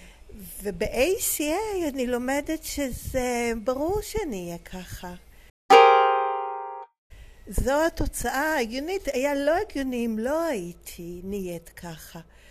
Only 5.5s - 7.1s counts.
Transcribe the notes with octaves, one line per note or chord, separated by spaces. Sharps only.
G4 G#4 A#4 C5